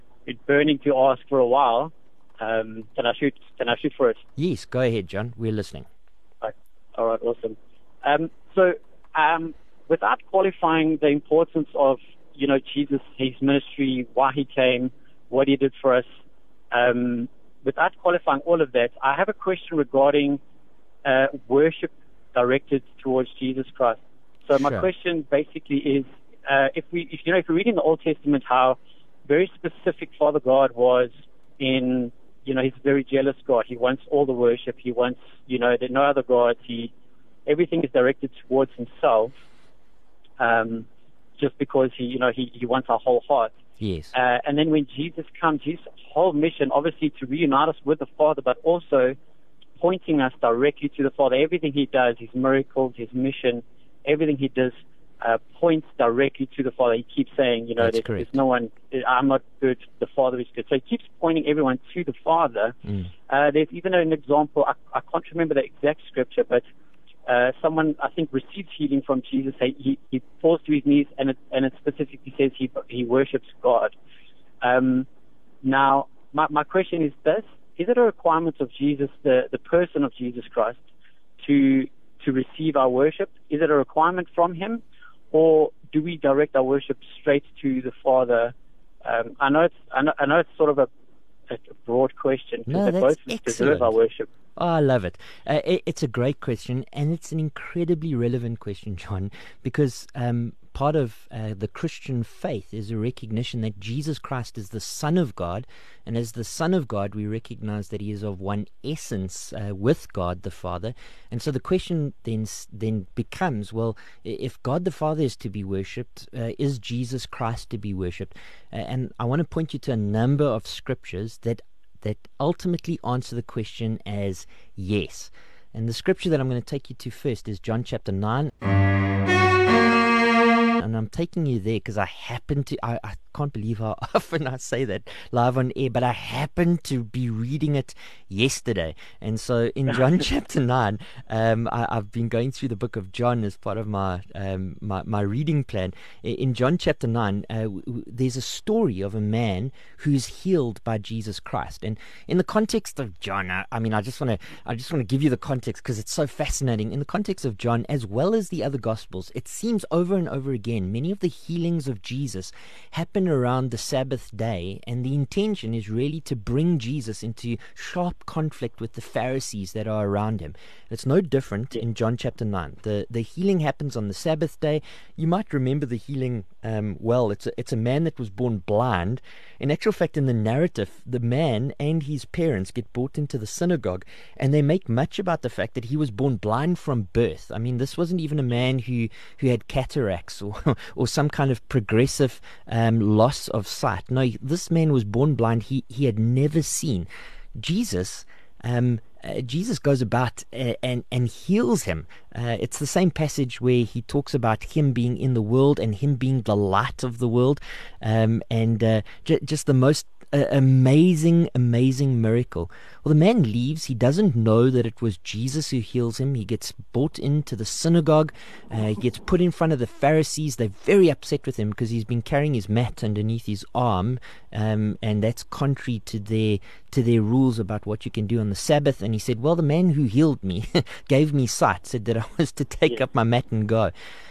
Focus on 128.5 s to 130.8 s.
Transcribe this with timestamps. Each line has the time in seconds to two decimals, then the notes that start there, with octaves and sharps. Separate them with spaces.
128.61 G2
129.27 F#4
129.67 A#3